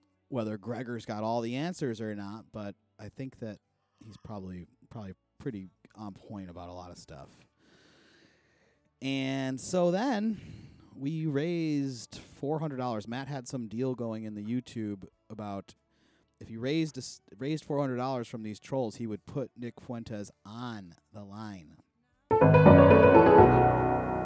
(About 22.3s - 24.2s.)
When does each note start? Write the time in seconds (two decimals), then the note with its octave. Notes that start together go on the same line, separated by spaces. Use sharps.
22.31 A4
22.41 G#1 B4
22.54 B4
22.66 F#2 D5
22.78 C#5
22.90 A3 B4
23.03 B4
23.15 E3 A4
23.26 G#4
23.38 B1 F#4